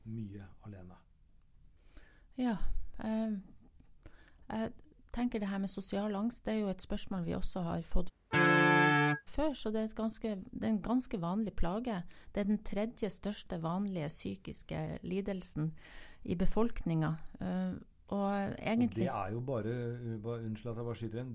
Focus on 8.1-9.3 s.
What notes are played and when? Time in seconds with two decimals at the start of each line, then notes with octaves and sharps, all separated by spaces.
8.34 D3 F3 A4 G#6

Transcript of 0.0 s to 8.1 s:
Mye alene. Ja. Eh, jeg tenker det her med sosial angst det er jo et spørsmål vi også har fått